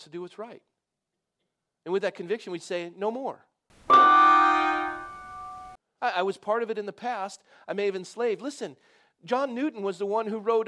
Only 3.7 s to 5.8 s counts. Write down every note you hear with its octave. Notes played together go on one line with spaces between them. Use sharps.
D#4 F4 F#5 G5 D6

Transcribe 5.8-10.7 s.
I, I was part of it in the past. I may have enslaved. Listen, John Newton was the one who wrote